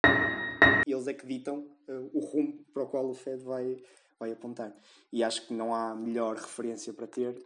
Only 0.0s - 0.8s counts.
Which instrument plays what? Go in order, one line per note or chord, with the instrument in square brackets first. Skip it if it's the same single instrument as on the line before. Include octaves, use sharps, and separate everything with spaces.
[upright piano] A#6
A#6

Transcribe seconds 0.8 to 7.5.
eles é que ditam uh, o rumo para o qual o FED vai, vai apontar. E acho que não há melhor referência para ter